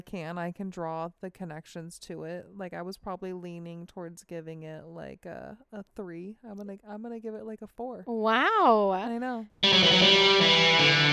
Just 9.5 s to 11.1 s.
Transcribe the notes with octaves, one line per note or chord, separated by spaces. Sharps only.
G3
F#3
E3
F#3
G3
E3
D3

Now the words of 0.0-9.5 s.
can I can draw the connections to it. Like I was probably leaning towards giving it like a a three. I'm gonna I'm gonna give it like a four. Wow. I know.